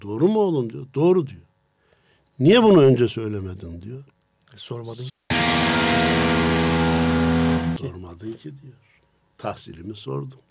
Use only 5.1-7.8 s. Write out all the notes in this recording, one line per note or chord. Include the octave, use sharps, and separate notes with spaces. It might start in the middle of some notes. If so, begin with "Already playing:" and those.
E2 A#3